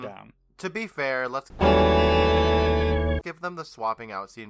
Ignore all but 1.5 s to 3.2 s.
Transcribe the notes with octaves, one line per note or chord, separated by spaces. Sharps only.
D#2 E3 F#3 G3 A3 C#4 C#5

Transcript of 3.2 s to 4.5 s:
give them the swapping out scene